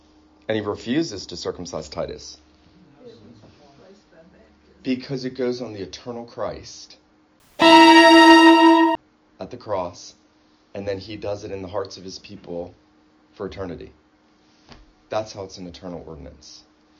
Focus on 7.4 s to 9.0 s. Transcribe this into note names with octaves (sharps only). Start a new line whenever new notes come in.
E4 A#5